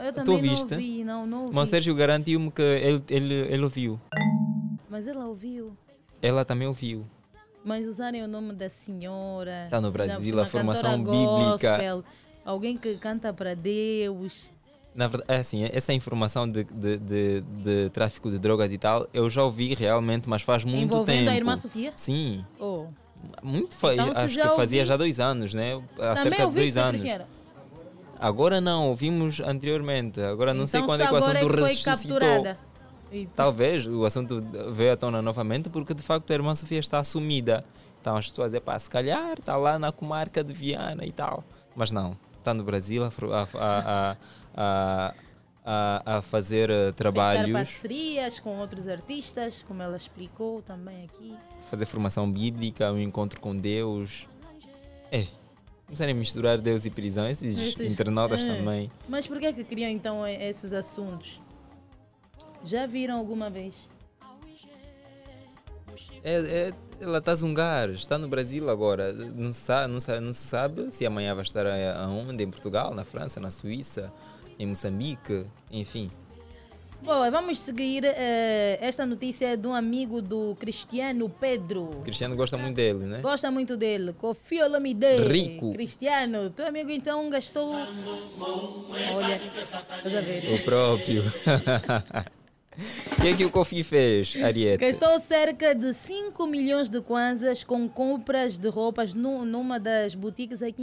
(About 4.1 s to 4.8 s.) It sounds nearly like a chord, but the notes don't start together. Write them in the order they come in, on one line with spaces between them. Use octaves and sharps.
D#3 G#3 A3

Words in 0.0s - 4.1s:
Eu Tu também não ouvi, não, não ouvi. Mas Sérgio garantiu-me que ele, ele, ele ouviu.